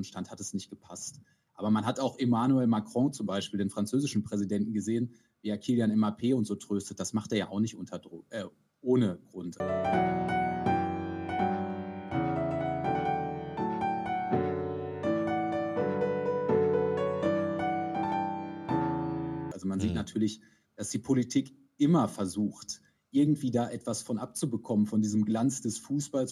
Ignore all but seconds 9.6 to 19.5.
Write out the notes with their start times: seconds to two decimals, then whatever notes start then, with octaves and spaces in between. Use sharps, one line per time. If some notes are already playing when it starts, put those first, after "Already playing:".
Already playing: F#2 D3 F#3 D5
9.68 E5
9.84 G5
9.92 E2 B2 F#3 F#5
10.28 F#5
10.66 F#2 E3 G5
11.29 F#5
11.39 G2 F#3 G5
12.11 E2 C#3 E3 F#5
12.36 E5
12.51 E5
12.61 F#5
12.84 E2 D3 F#3 G5
12.95 F#5
13.05 G5
13.57 A2 F#3 A5
13.81 G5
14.06 F#5
14.31 F#2 D3 F#3
15.03 A2 E3 D5
15.27 F#5
15.52 D5
15.76 G2 D3 F#3 B4
16.01 B4
16.25 B4
16.49 F#2 D3 F#3 A4
16.73 B4
16.97 C#5
17.22 G2 E3 D5
17.59 F#5
17.95 G2 E3 G5
18.03 A5
18.12 G5
18.68 E2 C#3 E3 A5